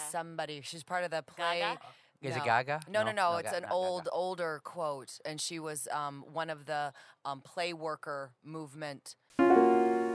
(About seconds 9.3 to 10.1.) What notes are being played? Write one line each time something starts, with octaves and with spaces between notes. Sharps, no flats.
C#4 F4
F#4
A#3